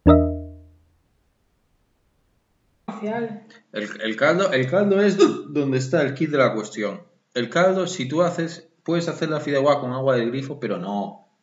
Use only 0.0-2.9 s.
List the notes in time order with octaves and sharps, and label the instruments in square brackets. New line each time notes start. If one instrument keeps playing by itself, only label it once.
[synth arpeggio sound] E2 D4 A#4 D#5 E5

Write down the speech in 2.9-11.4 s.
especial. El, el caldo, el caldo es donde está el kit de la cuestión. El caldo, si tú haces, puedes hacer la fideuá con agua del grifo, pero no,